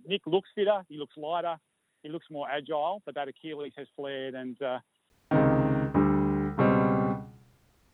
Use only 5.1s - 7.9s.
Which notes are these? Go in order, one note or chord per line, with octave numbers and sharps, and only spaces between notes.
C#2 C3 D#3
D2 D3 G3
C#2 B2 G3 C4